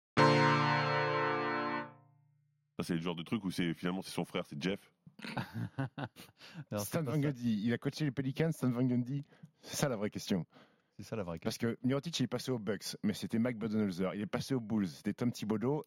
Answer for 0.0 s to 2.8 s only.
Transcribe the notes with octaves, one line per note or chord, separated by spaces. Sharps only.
A#2 D3 C5 A#5 C6